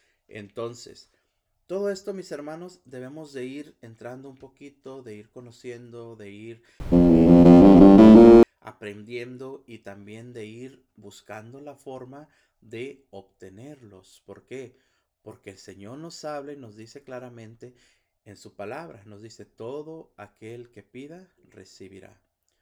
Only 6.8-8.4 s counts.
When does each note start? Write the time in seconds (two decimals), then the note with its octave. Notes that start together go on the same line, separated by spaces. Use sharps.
6.92 F2
7.09 E2
7.27 F2
7.45 F2
7.62 G2
7.75 F2
7.80 G2
7.98 A2
8.15 A#2